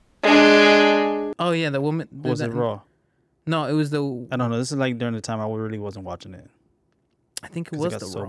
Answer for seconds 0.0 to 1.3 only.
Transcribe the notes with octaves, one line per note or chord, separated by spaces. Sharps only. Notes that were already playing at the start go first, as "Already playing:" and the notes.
G#3 D4